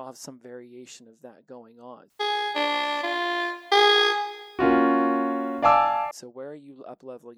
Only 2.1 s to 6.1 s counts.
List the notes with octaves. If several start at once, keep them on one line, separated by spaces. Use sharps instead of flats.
G#4
D4
F4
G#4
A#3 C#4 F4 F#4
D5 F5 G#5 A5 D6 E6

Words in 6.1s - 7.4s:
So, where are you up leveling